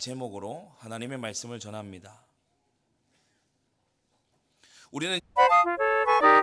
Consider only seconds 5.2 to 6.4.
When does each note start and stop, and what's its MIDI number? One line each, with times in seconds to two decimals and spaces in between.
5.37 5.47 72
5.37 5.47 74
5.37 5.47 78
5.37 5.47 83
5.48 5.61 77
5.48 5.61 81
5.48 5.61 87
5.63 5.74 65
5.78 6.06 69
5.78 6.06 73
6.06 6.21 69
6.06 6.21 71
6.06 6.21 80
6.06 6.21 85
6.22 6.38 63
6.22 6.38 67
6.22 6.38 70
6.22 6.38 74